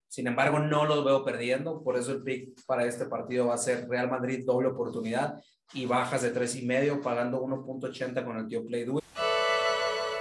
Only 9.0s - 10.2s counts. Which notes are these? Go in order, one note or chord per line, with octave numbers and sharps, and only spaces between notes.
A4 B4 C#5 D5 E5 F#6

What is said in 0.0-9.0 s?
Sin embargo, no los veo perdiendo. Por eso el pick para este partido va a ser Real Madrid doble oportunidad y bajas de tres y medio pagando 1.80 con el tío Play Do.